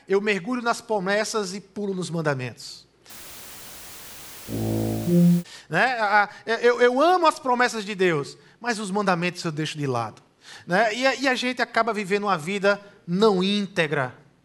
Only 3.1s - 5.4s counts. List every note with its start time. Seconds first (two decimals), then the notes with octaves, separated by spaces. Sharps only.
4.48 A1
5.07 F3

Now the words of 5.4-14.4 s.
Né? Eu, amo as promessas de Deus, mas os mandamentos eu deixo de lado. Né? E, a, gente acaba vivendo uma vida não íntegra,